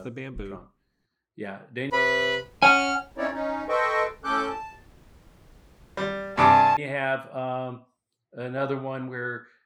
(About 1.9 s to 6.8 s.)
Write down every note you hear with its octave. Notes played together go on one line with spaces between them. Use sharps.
C3 B4 B5
C#4 F#5 G#5 F6
C4 C#4 D#4 E4 C#5 D5
C#4 D#4
A4 B4 C5 D#5 G5 C#6
A2 C#4 A4 D6 F#6 G6
A5
G3
G2 C3 G#5 A5 D6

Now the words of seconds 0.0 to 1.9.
uh, the bamboo. Trump. Yeah. Then